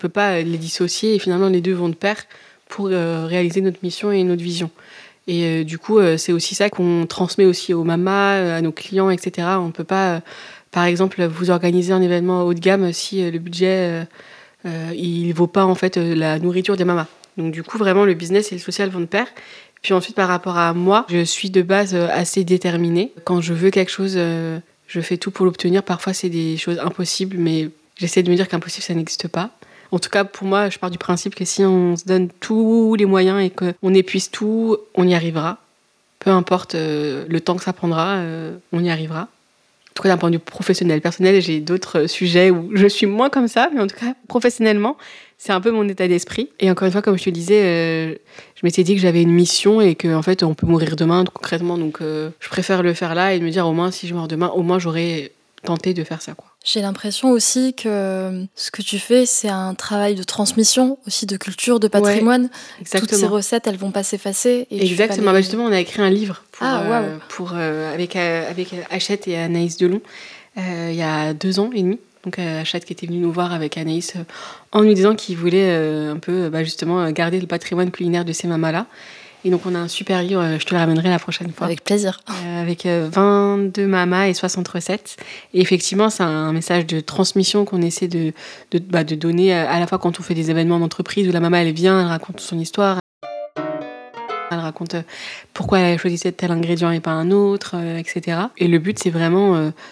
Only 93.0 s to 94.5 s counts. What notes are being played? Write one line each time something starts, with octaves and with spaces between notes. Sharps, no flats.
D5 F5
D3 E3 D#4 F#4
B3
A#3 A#4
G#3 B3 G#4 A4 F5 F#5